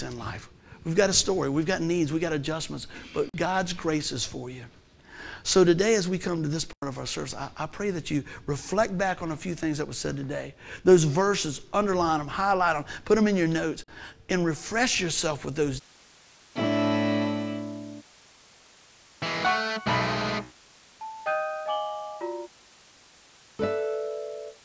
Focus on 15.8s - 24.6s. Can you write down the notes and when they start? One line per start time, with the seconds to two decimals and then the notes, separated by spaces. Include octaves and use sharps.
16.56 A2 D4 E4
19.22 E3 G#3
19.45 A3 F#5 C#6
19.87 B1 G#3 A3 B5
21.01 A5
21.26 D#5 G5 D#6 F#6 G6 D#7
21.66 D#5 F5 G#5 D6 F#7 G7
22.21 F4 F#4 D5 A#5
23.59 A4 B4 D5 E5